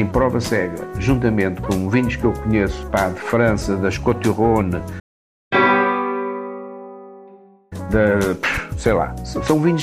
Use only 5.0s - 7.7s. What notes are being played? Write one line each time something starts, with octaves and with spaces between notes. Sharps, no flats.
G3 B3 G4 C#5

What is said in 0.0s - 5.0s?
prova cega, juntamente com vinhos que eu conheço, pá, de França, das Côte-Rhône,